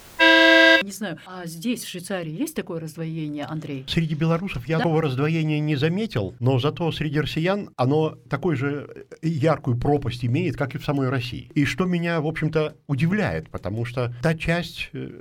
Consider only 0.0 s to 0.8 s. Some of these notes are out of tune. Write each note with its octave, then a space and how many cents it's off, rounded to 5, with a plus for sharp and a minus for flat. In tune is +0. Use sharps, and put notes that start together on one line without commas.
E4 -20 C5 +35 E5 +0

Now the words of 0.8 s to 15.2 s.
не знаю. А здесь, в Швейцарии, есть такое раздвоение, Андрей? Среди белорусов я да? такого раздвоения не заметил, но зато среди россиян оно такой же яркую пропасть имеет, как и в самой России. И что меня, в общем-то, удивляет, потому что та часть, э,